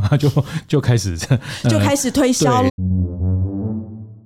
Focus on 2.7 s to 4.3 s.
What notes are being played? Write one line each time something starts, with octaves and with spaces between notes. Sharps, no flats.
F#2
F#2
F2
F#2
G2
A2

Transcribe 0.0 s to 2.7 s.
就就开始就开始推销了。